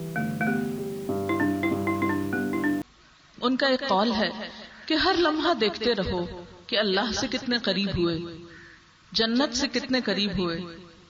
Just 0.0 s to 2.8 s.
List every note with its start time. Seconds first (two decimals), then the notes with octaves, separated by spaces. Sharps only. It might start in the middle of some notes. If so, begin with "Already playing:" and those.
Already playing: E3 G3
0.16 G1 A3
0.41 A3
0.47 G3 B3
0.78 G3
1.09 G2
1.29 E4
1.40 G2 D4
1.63 E4
1.71 G2
1.87 E4
2.02 G2 E4
2.09 D4
2.33 G2 B3
2.53 E4
2.64 D4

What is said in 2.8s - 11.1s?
ان کا ایک قول ہے کہ ہر لمحہ دیکھتے رہو کہ اللہ سے کتنے قریب ہوئے، جنت سے کتنے قریب ہوئے،